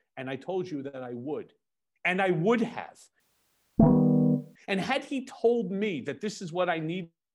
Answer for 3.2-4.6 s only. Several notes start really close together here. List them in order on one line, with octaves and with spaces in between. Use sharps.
A3 D#3 B3 G3